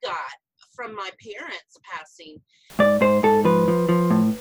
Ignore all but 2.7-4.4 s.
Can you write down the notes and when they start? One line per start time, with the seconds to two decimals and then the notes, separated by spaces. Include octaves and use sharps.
2.79 G#2 D5
3.01 G#2 C5
3.23 G#2 A4
3.45 F3 B4
3.68 F3
3.89 F3
4.10 A2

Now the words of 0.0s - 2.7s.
got from my parents passing